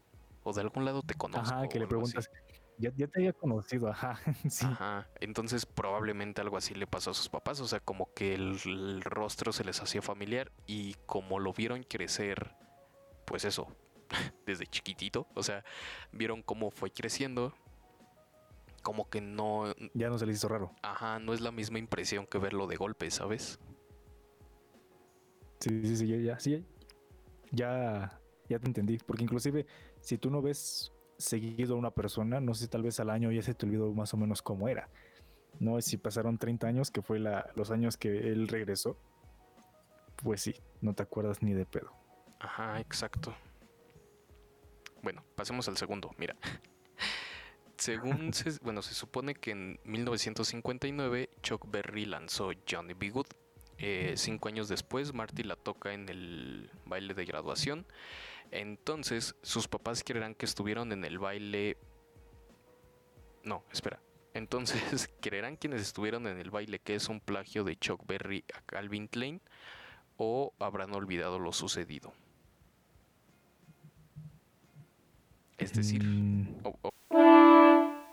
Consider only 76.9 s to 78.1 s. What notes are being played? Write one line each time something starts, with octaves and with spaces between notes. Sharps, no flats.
D4 E4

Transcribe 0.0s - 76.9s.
o de algún lado te conozco. Ajá, que le algo así". preguntas, ya, ya te había conocido, ajá, sí. Ajá, entonces probablemente algo así le pasó a sus papás, o sea, como que el, el rostro se les hacía familiar y como lo vieron crecer, pues eso, desde chiquitito, o sea, vieron cómo fue creciendo, como que no, Ya no se les hizo raro. ajá, no es la misma impresión que verlo de golpe, ¿sabes? Sí, sí, sí, ya, ya, sí, ya, ya te entendí. Porque inclusive, si tú no ves seguido a una persona, no sé, tal vez al año ya se te olvidó más o menos cómo era. No, si pasaron 30 años, que fue la, los años que él regresó, pues sí, no te acuerdas ni de pedo. Ajá, exacto. Bueno, pasemos al segundo, mira. Según se, bueno, se supone que en 1959 Chuck Berry lanzó Johnny B. Good. Eh, cinco años después, Marty la toca en el baile de graduación. Entonces, sus papás creerán que estuvieron en el baile. No, espera. Entonces, creerán quienes estuvieron en el baile que es un plagio de Chuck Berry a Calvin Klein o habrán olvidado lo sucedido. Es decir, Mm,